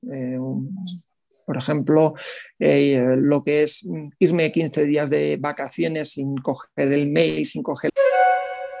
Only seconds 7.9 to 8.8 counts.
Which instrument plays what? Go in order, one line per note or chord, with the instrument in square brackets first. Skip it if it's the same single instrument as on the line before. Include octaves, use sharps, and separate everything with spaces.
[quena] C#5
C5
F#5